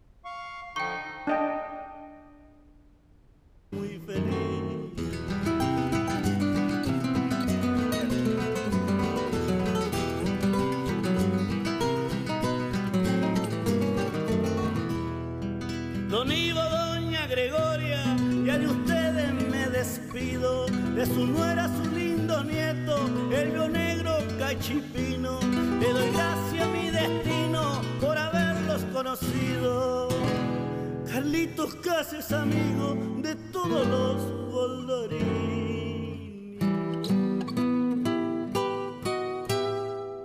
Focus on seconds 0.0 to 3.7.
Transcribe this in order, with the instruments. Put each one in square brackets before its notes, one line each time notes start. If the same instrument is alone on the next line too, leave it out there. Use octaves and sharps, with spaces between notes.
[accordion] F5 C#6
[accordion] D3 F3 [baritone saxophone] D#4 [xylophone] G5 C#6
[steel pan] D4 D#5 G5